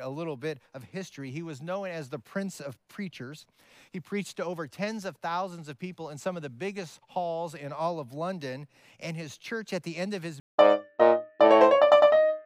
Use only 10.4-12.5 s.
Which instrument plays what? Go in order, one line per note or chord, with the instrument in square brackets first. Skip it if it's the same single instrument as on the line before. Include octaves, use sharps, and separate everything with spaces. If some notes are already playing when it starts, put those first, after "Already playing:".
[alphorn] G#2 [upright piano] D5
[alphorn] A#2 [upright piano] D#5
[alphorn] A2 [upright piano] D5
[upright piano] C#5
C5
C#5
D5
D5
D5
D#5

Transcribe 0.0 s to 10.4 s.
a little bit of history. He was known as the Prince of Preachers. He preached to over tens of thousands of people in some of the biggest halls in all of London, and his church at the end of his